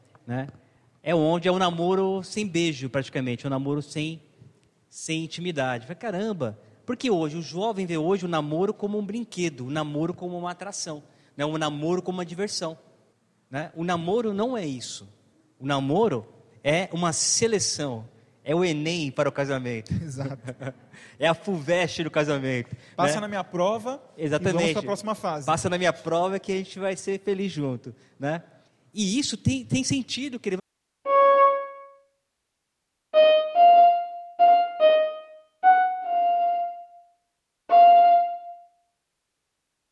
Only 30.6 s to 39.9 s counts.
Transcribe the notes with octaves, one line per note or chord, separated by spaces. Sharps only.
C#5
D#5
F5
F5
D#5
F#5
F5
F5